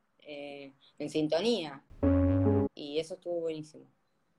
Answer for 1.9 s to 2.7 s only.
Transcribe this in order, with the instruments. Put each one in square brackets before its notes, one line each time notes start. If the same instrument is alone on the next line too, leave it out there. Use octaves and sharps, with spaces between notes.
[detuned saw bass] F2 [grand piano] C#4
[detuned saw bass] G2
[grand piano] G#3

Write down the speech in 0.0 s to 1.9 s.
eh, en sintonía